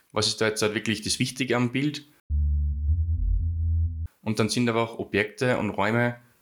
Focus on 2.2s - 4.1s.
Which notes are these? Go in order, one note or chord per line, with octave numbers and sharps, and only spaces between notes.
D2
E2
F#1
E2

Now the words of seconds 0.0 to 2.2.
was ist da jetzt halt wirklich das Wichtige am Bild.